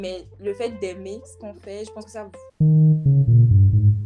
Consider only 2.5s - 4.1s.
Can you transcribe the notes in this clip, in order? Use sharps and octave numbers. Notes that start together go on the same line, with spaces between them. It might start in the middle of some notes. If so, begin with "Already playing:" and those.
D#3
C#3
A#2
G2
G#2